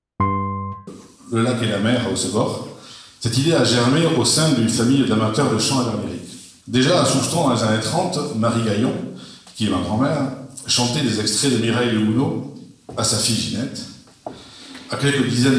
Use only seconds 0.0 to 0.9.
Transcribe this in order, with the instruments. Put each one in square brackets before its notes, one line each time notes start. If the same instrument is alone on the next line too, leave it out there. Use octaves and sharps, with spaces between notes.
[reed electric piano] G2 C6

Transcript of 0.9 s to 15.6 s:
le lac et la mer à Haute-Segor. Cette idée a germé au sein d'une famille d'amateurs de chant et d'Amérique. Déjà à Souston, dans les années 30, Marie Gaillon, qui est ma grand-mère, chantait des extraits de Mireille Hulot à sa fille Ginette, à quelques dizaines